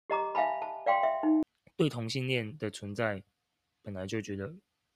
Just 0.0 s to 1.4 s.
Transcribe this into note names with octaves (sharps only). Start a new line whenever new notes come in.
G4 D#5 A#5 D6
E5 F5 G#5 A5 B5
A5
D5 F5 G5 C6
E5
D#4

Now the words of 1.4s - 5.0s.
对同性恋的存在本来就觉得，